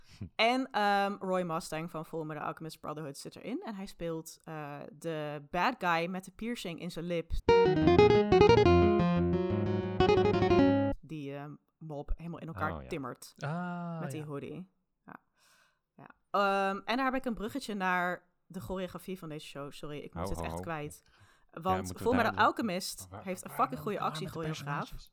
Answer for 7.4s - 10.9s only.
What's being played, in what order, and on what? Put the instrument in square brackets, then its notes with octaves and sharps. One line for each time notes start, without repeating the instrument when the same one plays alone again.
[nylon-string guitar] F#3 A#4
D#3 F#4
D#4
F2
F4
A#2 G#4
G#3 G#4
F3 F#4
G#4
A#2 A#4
G#4
F2 F4
G#3
F3
F2
F#3
G#2
F#3
G#2
F#3 F#4
G#4
G#2 F#4
G#4
F#3 F4
F#4
G#2 F4
C#4
G#2